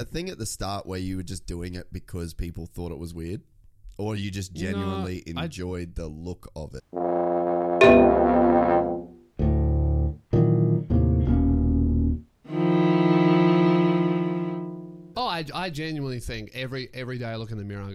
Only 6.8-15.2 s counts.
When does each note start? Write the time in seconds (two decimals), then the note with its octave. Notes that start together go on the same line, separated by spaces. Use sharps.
6.94 F2
7.81 C#2 B2 G4 B4 E5
9.39 D2 A2
10.33 A#2 D#3 E3 F#3
10.90 D#2 A2 C3 A#3
11.25 D#1 B2 A#3 C#4
12.49 D#3 F3 E4